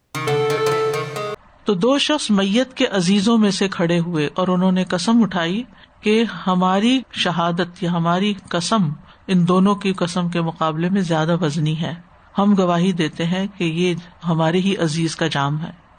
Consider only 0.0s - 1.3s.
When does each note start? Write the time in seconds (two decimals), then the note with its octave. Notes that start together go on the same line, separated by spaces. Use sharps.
0.15 D#3
0.27 D3 A4
0.50 D#3
0.57 A4
0.66 F3
0.71 E3
0.94 D#3
1.16 G#3